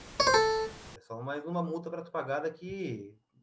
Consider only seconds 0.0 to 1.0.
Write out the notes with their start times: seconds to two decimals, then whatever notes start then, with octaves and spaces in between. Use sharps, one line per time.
0.20 C#5
0.27 C5
0.34 A4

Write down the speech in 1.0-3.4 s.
É só mais uma multa para tu pagar daqui